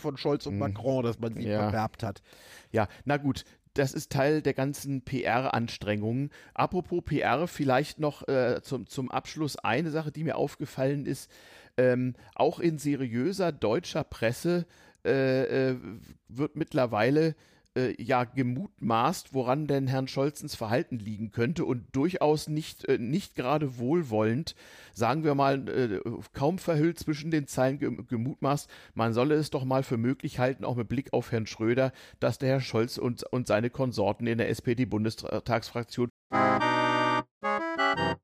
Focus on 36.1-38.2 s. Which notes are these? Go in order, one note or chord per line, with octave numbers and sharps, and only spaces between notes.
G#2 C3 G#3 C4 E4 G#4
B2 D4 D#4 A#5 D6 G6
G#3 G#4 C#5
E4
C#4 G4 E5 F#6
F#2 C3 E3 A#5 G6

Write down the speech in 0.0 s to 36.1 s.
von Scholz und Macron, dass man sie Ja. hat. Ja, na gut. Das ist Teil der ganzen PR-Anstrengungen. Apropos PR, vielleicht noch äh, zum, zum Abschluss eine Sache, die mir aufgefallen ist. Ähm, auch in seriöser deutscher Presse äh, äh, wird mittlerweile äh, ja gemutmaßt, woran denn Herrn Scholzens Verhalten liegen könnte und durchaus nicht äh, nicht gerade wohlwollend, sagen wir mal, äh, kaum verhüllt zwischen den Zeilen gem gemutmaßt, man solle es doch mal für möglich halten, auch mit Blick auf Herrn Schröder, dass der Herr Scholz und, und seine Konsorten in der SPD-Bundestagsfraktion